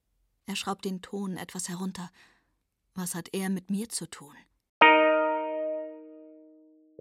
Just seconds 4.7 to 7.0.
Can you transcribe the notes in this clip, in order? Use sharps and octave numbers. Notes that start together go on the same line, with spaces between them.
D#4 A#4 D#5